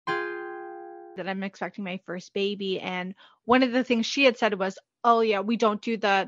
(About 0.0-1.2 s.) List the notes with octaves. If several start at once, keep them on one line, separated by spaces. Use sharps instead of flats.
F4 G#4 G5 C6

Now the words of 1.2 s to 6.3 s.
that I'm expecting my first baby. And one of the things she had said was, Oh, yeah, we don't do the,